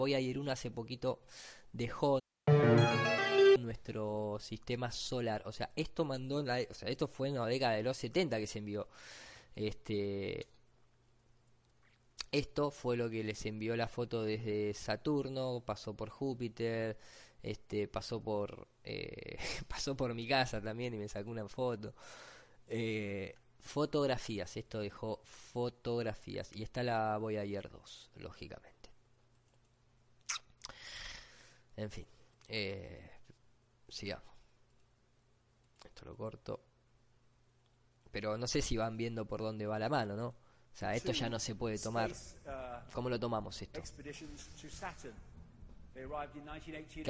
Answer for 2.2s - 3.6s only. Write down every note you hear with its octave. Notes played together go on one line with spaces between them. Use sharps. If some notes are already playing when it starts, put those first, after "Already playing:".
D3
A#2
G#5
C#5
E5
G4
G4